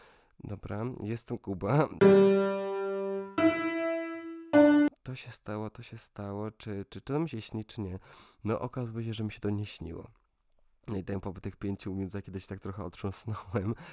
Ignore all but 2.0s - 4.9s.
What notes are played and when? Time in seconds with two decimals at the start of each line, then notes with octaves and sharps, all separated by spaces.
2.01 G3
3.38 E4
4.53 D4